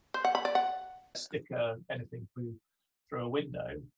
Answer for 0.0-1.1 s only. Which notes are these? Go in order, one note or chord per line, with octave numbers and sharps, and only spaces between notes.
C5
F#5
B5
D5
F#5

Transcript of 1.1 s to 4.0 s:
stick uh, anything through through a window.